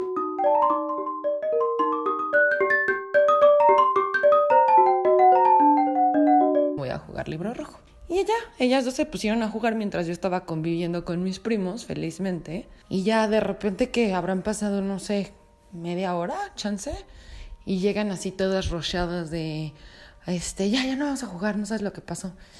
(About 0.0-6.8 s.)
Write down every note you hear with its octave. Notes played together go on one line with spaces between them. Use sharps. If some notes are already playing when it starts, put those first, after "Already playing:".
Already playing: F#4
D#4 D#6
G5
D5 A5
A#5
C6
D#4 D6
C6
G4
C6
D5
D#5
A#4
C6
D#4 C6
D6
G4 D#6
D#6
D5 F#6
G6
G4
A6
G4 G6
D5 G6
D#6
D5 D6
A#5
G4
C6
G4 D6
G6
D5
D#6
C5 A#5
A5
F#4
G5
F#4 D#5
F#5
C5 A#5
A5
D4 A5
G5
C5
F#5
D4 D#5
F#5
F#4 D#5
D5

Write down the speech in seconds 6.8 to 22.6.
voy a jugar libro rojo. Y ya, ellas dos se pusieron a jugar mientras yo estaba conviviendo con mis primos, felizmente. Y ya de repente que habrán pasado, no sé, media hora, chance. Y llegan así todas rocheadas de, este, ya, ya no vamos a jugar, no sabes lo que pasó.